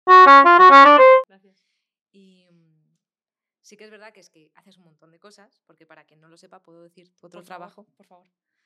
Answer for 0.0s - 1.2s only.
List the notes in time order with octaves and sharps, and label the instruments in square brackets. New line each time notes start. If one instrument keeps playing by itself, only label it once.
[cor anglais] F#4
C#4
F4
F#4
C#4
D4
C5